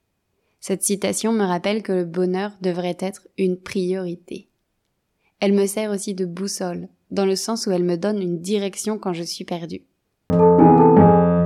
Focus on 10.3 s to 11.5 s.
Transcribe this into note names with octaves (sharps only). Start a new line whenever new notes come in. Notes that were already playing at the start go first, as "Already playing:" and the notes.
Already playing: F2
A4 A5
C3 E3 B3 G#4 G#5
A4 A5
F2 G#4 G#5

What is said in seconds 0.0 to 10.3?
Cette citation me rappelle que le bonheur devrait être une priorité. Elle me sert aussi de boussole, dans le sens où elle me donne une direction quand je suis perdue.